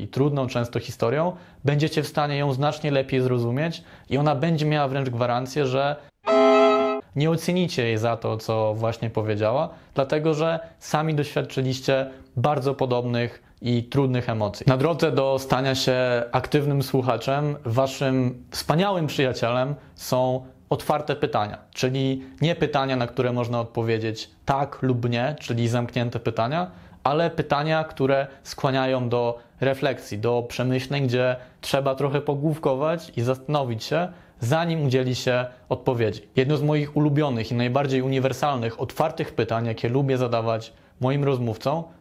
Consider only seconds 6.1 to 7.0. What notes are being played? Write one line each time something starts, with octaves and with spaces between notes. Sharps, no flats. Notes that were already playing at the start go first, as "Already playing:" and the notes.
C4 G#4 E5